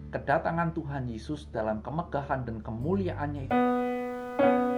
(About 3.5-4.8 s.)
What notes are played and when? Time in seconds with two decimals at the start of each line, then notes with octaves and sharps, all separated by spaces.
3.51 B3
4.39 C#4
4.43 B3